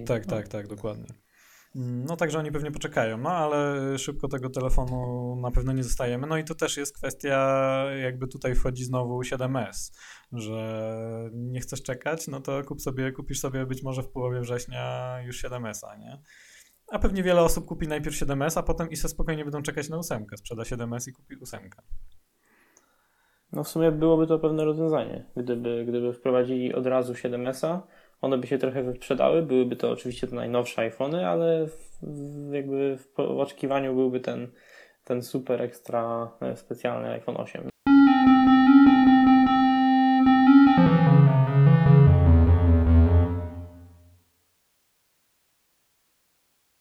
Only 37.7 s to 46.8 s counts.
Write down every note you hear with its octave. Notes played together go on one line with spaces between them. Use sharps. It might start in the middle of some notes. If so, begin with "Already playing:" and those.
C#4
C4
C4
C4
C#4
C4
C4
C4
C4
C4
C#4
C4
F3
E3
C#3
C3
C#3
E3
C#3
F2
E2
F2
E2
E2
F2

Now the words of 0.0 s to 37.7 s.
Tak, no. tak, tak, dokładnie. No także oni pewnie poczekają, no ale szybko tego telefonu na pewno nie zostajemy. No i to też jest kwestia, jakby tutaj wchodzi znowu 7S, że nie chcesz czekać, no to kup sobie, kupisz sobie być może w połowie września już 7S-a, nie? A pewnie wiele osób kupi najpierw 7S, a potem i se spokojnie będą czekać na 8. Sprzeda 7S i kupi 8. No w sumie byłoby to pewne rozwiązanie, gdyby, gdyby wprowadzili od razu 7S-a, one by się trochę wyprzedały, byłyby to oczywiście te najnowsze iPhony, ale w, jakby w oczekiwaniu byłby ten, ten super ekstra e, specjalny iPhone 8.